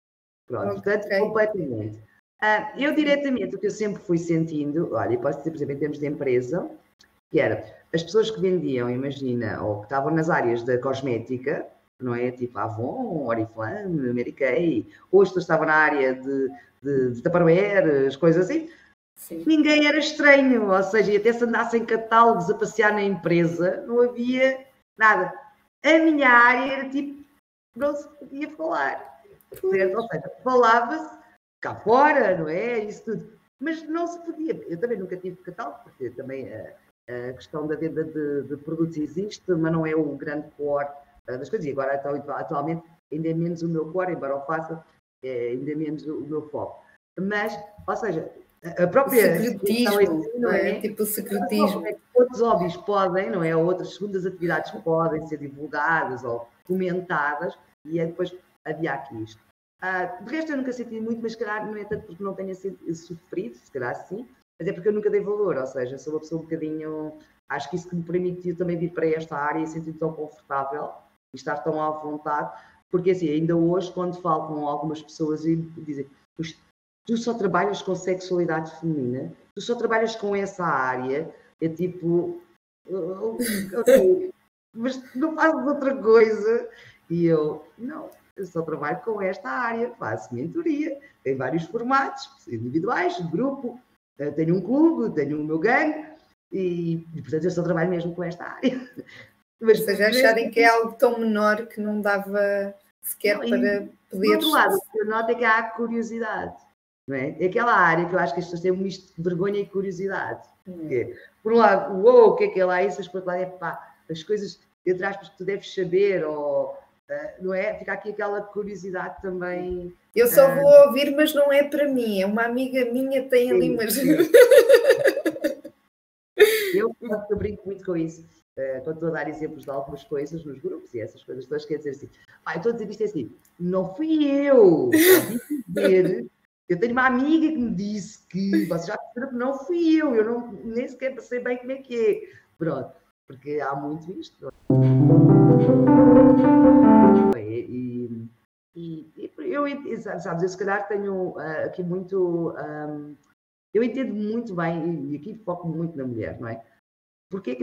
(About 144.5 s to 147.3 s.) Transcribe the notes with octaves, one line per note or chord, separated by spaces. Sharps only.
C3
D3
E3
G3
B3
C4
D4
C4
B3
C4
D4
C4
A3
G3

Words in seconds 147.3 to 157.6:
é? E, e, e eu, sabes, eu se calhar tenho uh, aqui muito. Um, eu entendo muito bem, e aqui foco muito na mulher, não é? Porquê é que